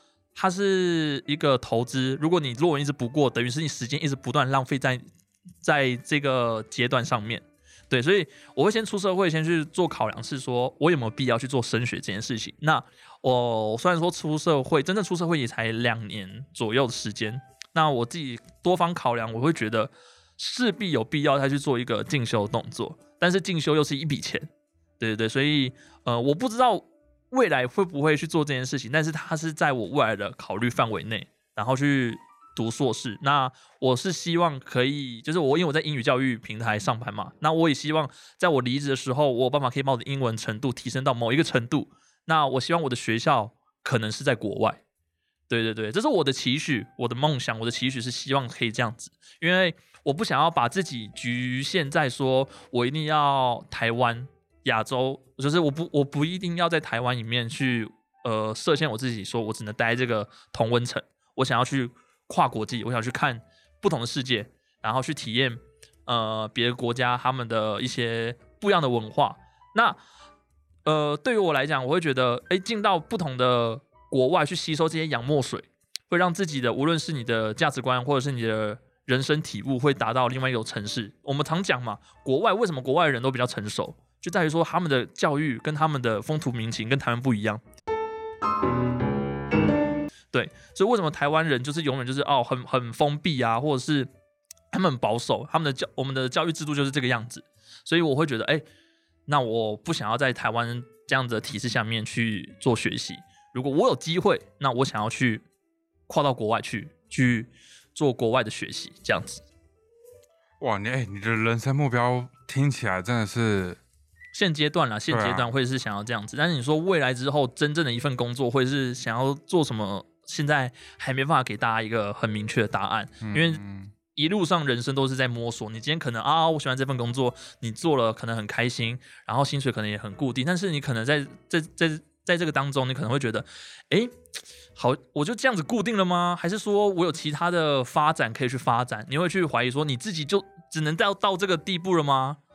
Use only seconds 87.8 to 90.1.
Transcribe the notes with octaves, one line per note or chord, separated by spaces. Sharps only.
A4
C6 D#6 E6
E2 B2
C#2
C#2 G#2 D#3 A#4 C#7 E7
D4